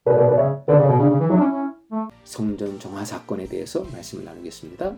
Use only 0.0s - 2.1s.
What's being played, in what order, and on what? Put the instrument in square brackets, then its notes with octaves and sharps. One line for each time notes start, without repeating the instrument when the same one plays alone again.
[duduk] B2 [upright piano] B4 D5
[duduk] B2 [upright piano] B4 D5
[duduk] B2 [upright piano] B4 D5
[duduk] C#3 [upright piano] C#5 E5
[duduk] D3 [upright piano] B4 D5
[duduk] C#3
[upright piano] A4 C#5
[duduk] B2
[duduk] C#3 [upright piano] D4
[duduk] C#3
E3
[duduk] F#3 [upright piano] E4
[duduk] D4
C#4
C#4
A3